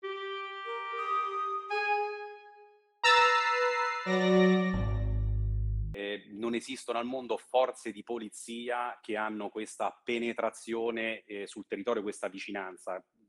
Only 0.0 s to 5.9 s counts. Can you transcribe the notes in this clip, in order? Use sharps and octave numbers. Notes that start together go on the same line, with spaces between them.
G4
A#4
D#6
G#4 G#5
B4 A#5 E6 A6 C7
F#3 D5 A#6
G#1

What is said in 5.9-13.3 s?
Eh, non esistono al mondo forze di polizia che hanno questa penetrazione eh, sul territorio, questa vicinanza.